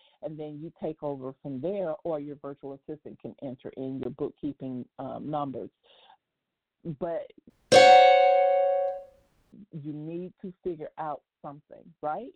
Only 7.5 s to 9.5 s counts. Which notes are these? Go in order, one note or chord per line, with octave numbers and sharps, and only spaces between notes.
C5 C#5 F#5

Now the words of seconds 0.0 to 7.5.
And then you take over from there, or your virtual assistant can enter in your bookkeeping um, numbers but